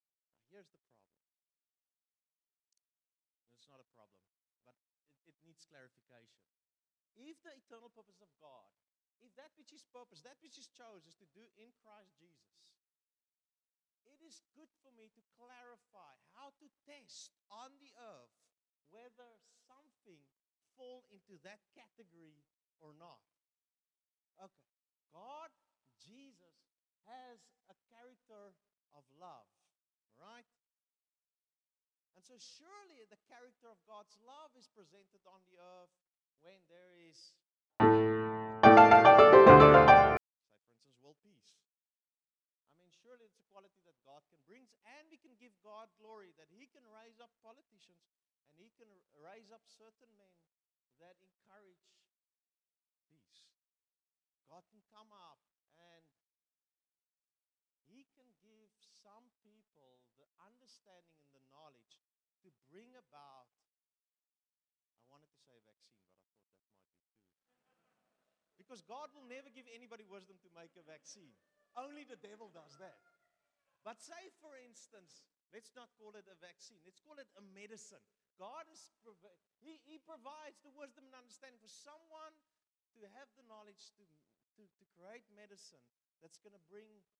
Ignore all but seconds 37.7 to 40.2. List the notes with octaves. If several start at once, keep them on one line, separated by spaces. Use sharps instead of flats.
A2 A3
A2 A3 D5 G5
F5 A5
F5 A5
D5 G5
A4 D5
G4 C5
D2 D3 A3 G4 C5
A4 D5
C5 F5
D5 G5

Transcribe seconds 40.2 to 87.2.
say, for instance, world peace. I mean, surely it's a quality that God can bring, and we can give God glory that He can raise up politicians and He can raise up certain men that encourage peace. God can come up and He can give some people the understanding and the knowledge to bring about, I wanted to say vaccine, but I thought that might be too. Because God will never give anybody wisdom to make a vaccine. Only the devil does that. But say, for instance, let's not call it a vaccine, let's call it a medicine. God is he, he provides the wisdom and understanding for someone to have the knowledge to, to, to create medicine that's going to bring